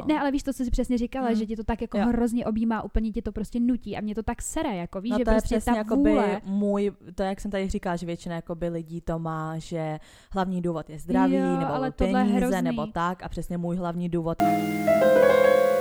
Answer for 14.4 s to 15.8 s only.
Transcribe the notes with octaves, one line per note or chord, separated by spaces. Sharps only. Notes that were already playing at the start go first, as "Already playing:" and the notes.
Already playing: G#2 E3 F5
E5
C5
B4
C#5
C5
C#5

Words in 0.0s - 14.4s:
ne, ale víš to, co si přesně říkala, hmm. že ti to tak jako jo. hrozně objímá, úplně ti to prostě nutí a mě to tak sere, jako víš, no že to prostě je přesně ta jako vůle... můj, to jak jsem tady říkala, že většina jako by lidí to má, že hlavní důvod je zdraví, jo, nebo ale peníze, nebo tak a přesně můj hlavní důvod